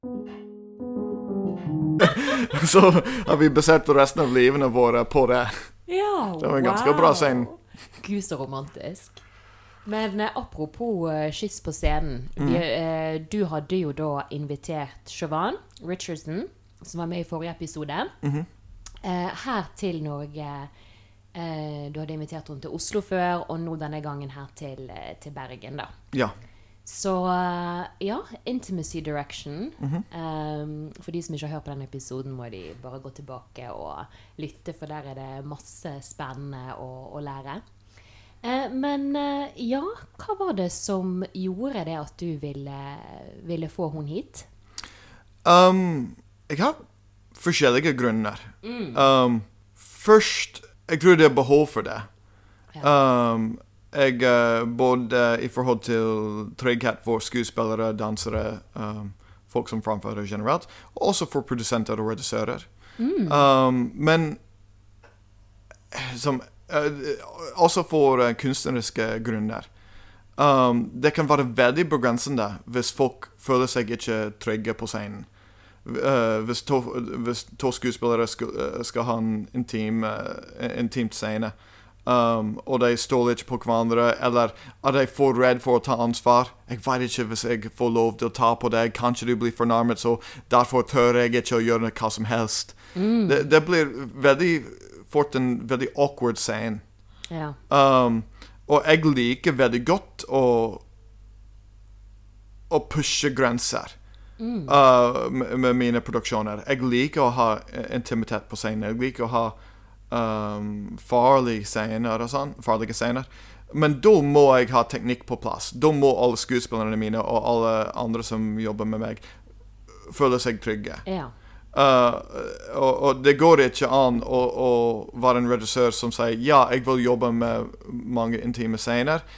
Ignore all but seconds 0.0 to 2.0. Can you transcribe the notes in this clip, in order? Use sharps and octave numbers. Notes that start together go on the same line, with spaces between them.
B3
G#3
B3
G#3
G#3
G3
F3
D#3
D#3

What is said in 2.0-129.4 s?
så har vi basert resten av livene våre på det. Ja, Det var en ganske bra scene. Gud, så romantisk. Men eh, apropos eh, kyss på scenen. Mm. Vi, eh, du hadde jo da invitert Siobhan Richardson, som var med i forrige episode, Mhm. eh, her til Norge. Eh, du hadde invitert henne til Oslo før, og nå denne gangen her til, til Bergen, da. Ja. Så eh, ja, Intimacy Direction. Mhm. Um, for de som ikke har hørt på den episoden, må de bare gå tilbake og lytte, for der er det masse spennende å, å lære. Uh, men uh, ja, hva var det som gjorde det at du ville, ville få hun hit? Um, jeg har forskjellige grunner. Um, først Jeg tror det er behov for det. Um, jeg uh, både i forhold til trygghet for skuespillere, dansere, um, folk som framfører generelt, og også for produsenter og regissører. Um, men som uh, Også for uh, kunstneriske grunner. Um, det kan være veldig begrensende hvis folk føler seg ikke trygge på scenen. Uh, hvis, to, hvis to skuespillere skal, skal ha en intim, intimt scene, um, og de stoler ikke på hverandre, eller er de for redde for å ta ansvar? Jeg vet ikke hvis jeg får lov til å ta på deg, kanskje du blir fornærmet, så derfor tør jeg ikke å gjøre hva som helst. Det, det blir veldig fort en veldig awkward scene. Ja. Um, og jeg liker veldig godt å å pushe grenser uh, med, med mine produksjoner. Jeg liker å ha intimitet på scenen. Jeg liker å ha um, farlige scener og sånn. Farlige scener. Men da må jeg ha teknikk på plass. Da må alle skuespillerne mine og alle andre som jobber med meg, føle seg trygge. Ja. Uh, og, og det går ikke an å, å være en regissør som sier ja, jeg vil jobbe med mange intime scener,